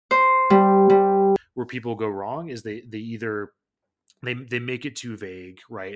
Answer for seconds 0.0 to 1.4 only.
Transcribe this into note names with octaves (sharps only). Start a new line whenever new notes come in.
C5
G3
G3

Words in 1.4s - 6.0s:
where people go wrong is they they either they they make it too vague, right?